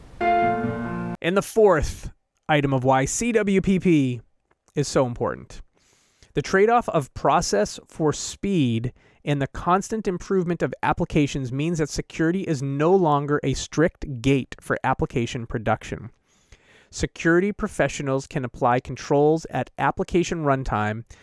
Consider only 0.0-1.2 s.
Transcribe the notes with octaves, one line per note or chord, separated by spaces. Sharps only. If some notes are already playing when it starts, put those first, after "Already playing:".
A3 F4 F5
A#2
A#2
F3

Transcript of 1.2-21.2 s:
And the fourth item of why CWPP is so important the trade off of process for speed and the constant improvement of applications means that security is no longer a strict gate for application production. Security professionals can apply controls at application runtime